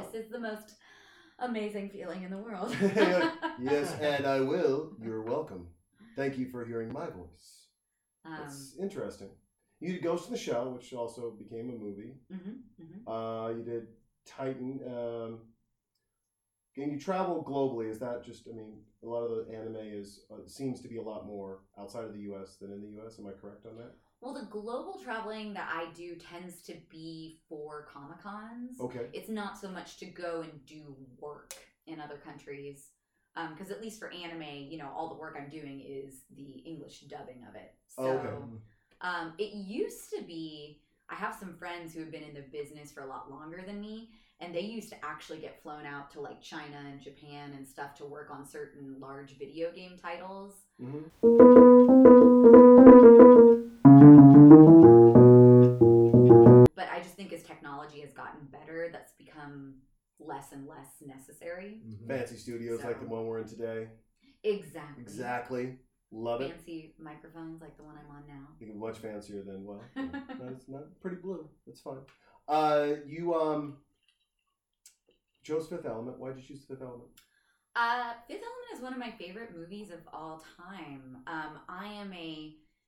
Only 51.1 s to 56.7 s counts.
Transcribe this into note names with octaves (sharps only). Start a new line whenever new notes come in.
A#3
B3
B3
C4
B3
B3
A#3
B3
C4
B3
A#3
B3
A#3
C#3
D3
C#3
D3
D#3
E3
A#2
B2
A#2
B2
A#2
B2